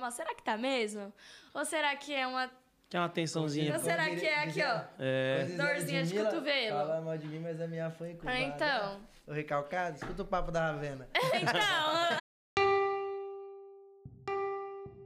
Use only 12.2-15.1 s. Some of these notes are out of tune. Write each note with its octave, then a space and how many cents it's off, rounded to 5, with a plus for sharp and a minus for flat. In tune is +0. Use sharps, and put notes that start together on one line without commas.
G4 +10
G4 +10